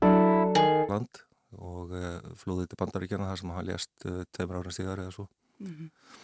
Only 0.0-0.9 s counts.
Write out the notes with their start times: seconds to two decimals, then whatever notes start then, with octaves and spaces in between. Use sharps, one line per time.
0.02 F#3 D4 E4 A4
0.55 D#3 G#4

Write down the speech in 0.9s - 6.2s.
land og eh, flúði til bandaríkjana þar sem hann lést eh, tveimur ára síðar eða svo. Mm -hmm.